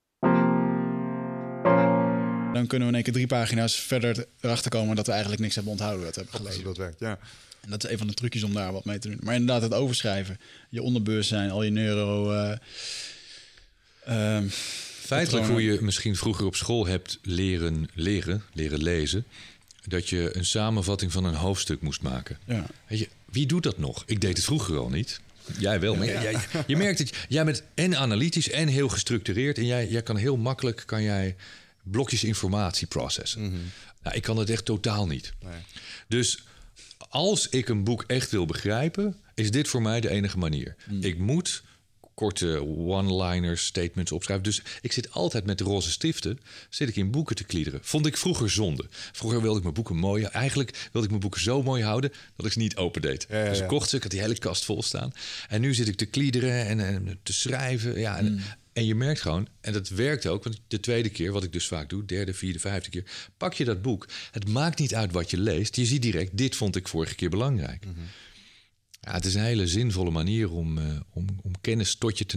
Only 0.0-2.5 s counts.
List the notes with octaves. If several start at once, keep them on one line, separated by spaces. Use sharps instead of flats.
C3 F3 A#3
A#2 F3 A#3 C#4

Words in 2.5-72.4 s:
dan kunnen we in één keer drie pagina's verder erachter komen... dat we eigenlijk niks hebben onthouden wat we hebben gelezen. dat werkt, ja. En dat is een van de trucjes om daar wat mee te doen. Maar inderdaad, het overschrijven. Je onderbewustzijn, al je neuro... eh, ehm, Feitelijk hoe je misschien vroeger op school hebt leren leren, leren lezen... dat je een samenvatting van een hoofdstuk moest maken. ja. Weet je, wie doet dat nog? Ik deed het vroeger al niet. Jij wel, maar jij, je merkt het. Jij bent en analytisch en heel gestructureerd. En jij, jij kan heel makkelijk kan jij blokjes informatie processen. Nou, ik kan het echt totaal niet. Nee. Dus als ik een boek echt wil begrijpen, is dit voor mij de enige manier. Ik moet korte one-liners, statements opschrijven. Dus ik zit altijd met de roze stiften, zit ik in boeken te kliederen. Vond ik vroeger zonde. Vroeger wilde ik mijn boeken mooi, eigenlijk wilde ik mijn boeken zo mooi houden dat ik ze niet opendeed. Ja, ja, Dus ik kocht ze, ik had die hele kast vol staan. En nu zit ik te kliederen en, en te schrijven. Ja, en, en je merkt gewoon, en dat werkt ook, want de tweede keer, wat ik dus vaak doe, derde, vierde, vijfde keer, pak je dat boek. Het maakt niet uit wat je leest. Je ziet direct, dit vond ik vorige keer belangrijk. Ja, het is een hele zinvolle manier om, eh, om, om kennis tot je te